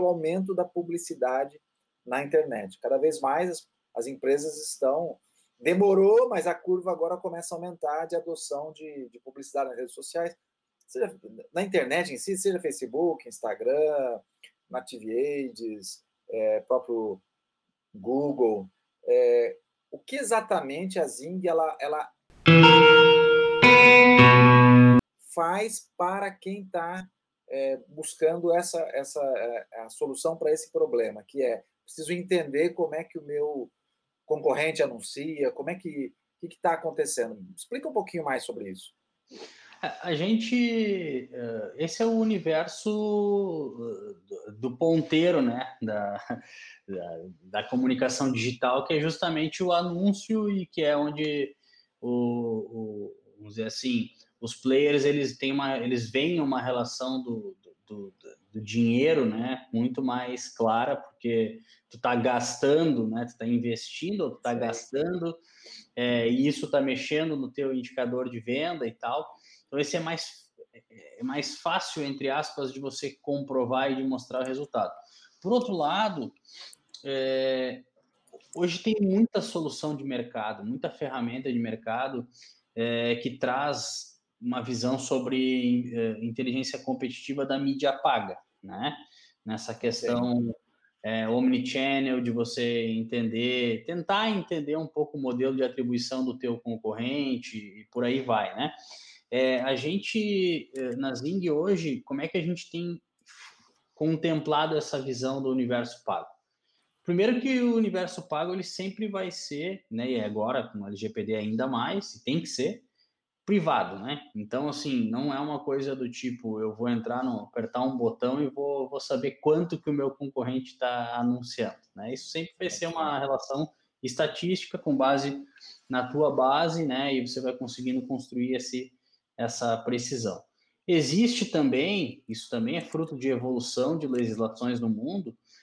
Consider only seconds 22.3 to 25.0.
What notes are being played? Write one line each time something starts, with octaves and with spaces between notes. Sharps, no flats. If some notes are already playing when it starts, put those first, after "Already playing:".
E3
A#4
B3
B2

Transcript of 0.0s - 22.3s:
o aumento da publicidade na internet. Cada vez mais as, as empresas estão. Demorou, mas a curva agora começa a aumentar de adoção de, de publicidade nas redes sociais, seja na internet em si, seja Facebook, Instagram, Native Ads, é, próprio Google. É, o que exatamente a Zing ela, ela